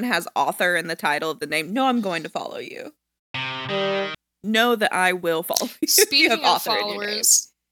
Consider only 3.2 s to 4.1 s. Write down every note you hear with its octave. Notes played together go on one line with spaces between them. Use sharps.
C3
D#3 G3